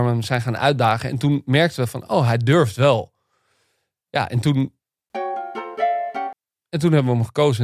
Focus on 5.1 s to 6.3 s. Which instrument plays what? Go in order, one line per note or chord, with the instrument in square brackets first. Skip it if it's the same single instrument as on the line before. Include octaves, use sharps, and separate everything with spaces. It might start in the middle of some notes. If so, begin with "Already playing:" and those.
[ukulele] F#4 C#5 G5
F4
F4 A4 C5 A#5
A4 D5 E5 F5
C#4 G4 F#5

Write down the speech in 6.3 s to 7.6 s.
en toen hebben we hem gekozen.